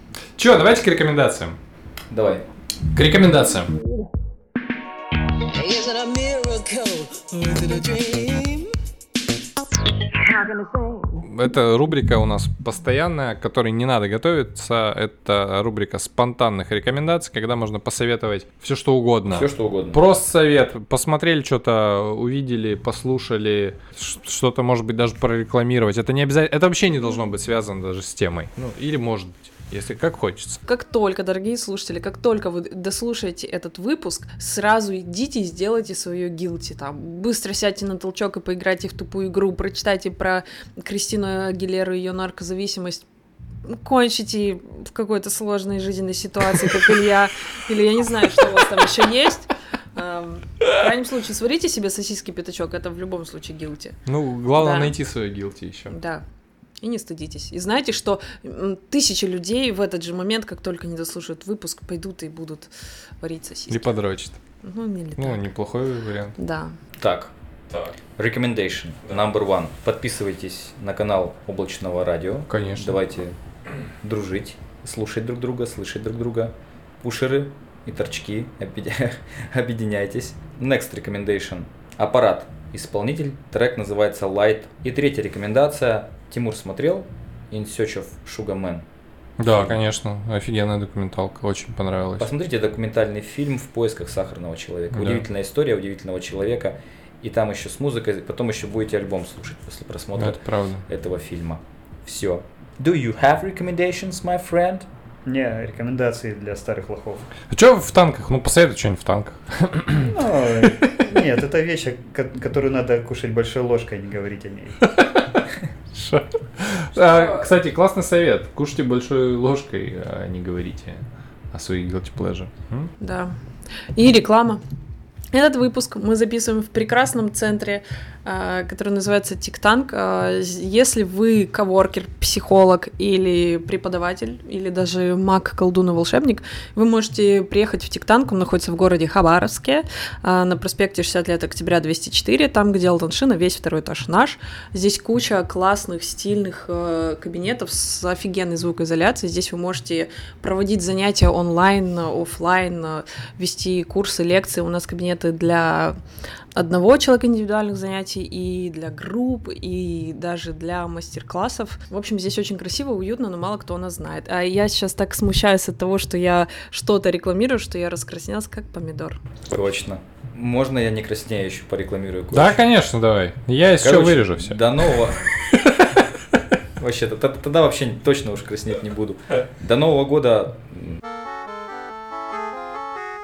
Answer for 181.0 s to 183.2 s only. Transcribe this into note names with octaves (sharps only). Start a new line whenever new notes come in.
A#3 A4
C#4 F#4
G#3 A4
B3 D4 G4
A3
C#4 E4
A3 G#4
C4 F4
C#4 A4
F#4 G#4